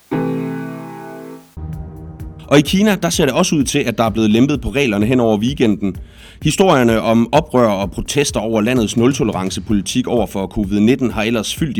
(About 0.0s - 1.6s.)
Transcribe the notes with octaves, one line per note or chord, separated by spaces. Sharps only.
C3 E3 A3